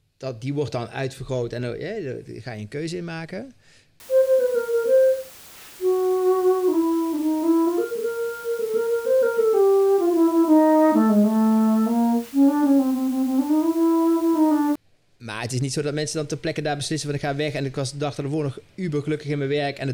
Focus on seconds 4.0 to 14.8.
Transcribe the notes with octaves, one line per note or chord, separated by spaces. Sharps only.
C5
C5
B4
B4
A#4
A#4
C5
F#4
D#4
E4
D4
D#4
E4
F4
A#4
A4
A#4
A4
A#4
A#4
C5
A#4
A4
G4
F4
F4
E4
E4
D#4
A3
G#3
A3
A#3
C#4
D4
C#4
C4
C4
C4
C4
D4
D#4
E4
E4
E4
D#4
D4